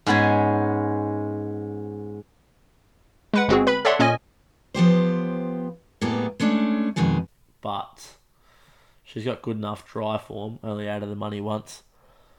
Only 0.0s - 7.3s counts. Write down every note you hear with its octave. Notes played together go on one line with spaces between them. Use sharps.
G#2 G#3 B3 C#4 G#5
G#3 B4 F#5
G1 G#3 C4 F#4 G#4
B4 B5
A4 C#5 D5 E5 F#5 C6
A#2 C#4 D#5 G#5
F3 B3 G4 C5
A2 G3 A#3 B3 G#4 A4
G#3 A3 C#4 D4
F2 B2 D#3 G#3 G#5